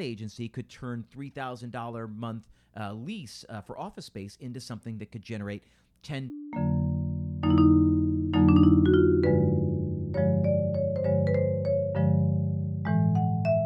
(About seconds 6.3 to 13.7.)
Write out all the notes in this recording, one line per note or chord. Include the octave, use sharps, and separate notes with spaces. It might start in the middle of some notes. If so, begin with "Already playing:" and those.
Already playing: D4
F2 D3 F#3 A#3
F2 D3 F#3 A#3 D#4
E4
D#4
F2 D3 F#3 A#3 D#4
D4
D#4
E4
F#4
F4
G2 D3 F3 G#3 B4
G2 D3 F3 G#3 C#5
D5
C#5
C5
G2 D3 F3 G#3 C#5
B4
C5
C#5
G2 D3 F3 G#3
A2 E3 G#3
F#5
E5